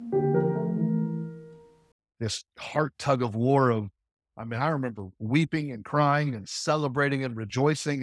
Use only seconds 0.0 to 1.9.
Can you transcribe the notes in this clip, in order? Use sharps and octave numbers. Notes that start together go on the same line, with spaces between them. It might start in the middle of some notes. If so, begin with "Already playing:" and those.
Already playing: A#3
D3 G4
F3 A#4
A3
E3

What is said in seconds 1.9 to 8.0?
this heart tug of war of, I mean, I remember weeping and crying and celebrating and rejoicing.